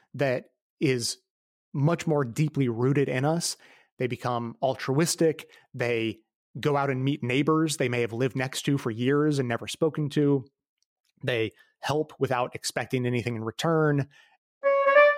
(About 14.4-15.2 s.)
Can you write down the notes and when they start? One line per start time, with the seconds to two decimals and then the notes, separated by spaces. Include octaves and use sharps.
14.64 C#5
14.86 C#5
14.95 D5